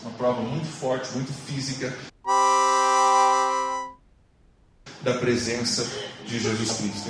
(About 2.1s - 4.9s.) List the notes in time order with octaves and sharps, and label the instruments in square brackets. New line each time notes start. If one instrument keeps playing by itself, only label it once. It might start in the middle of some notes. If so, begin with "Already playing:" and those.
[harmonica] C4 G4 B5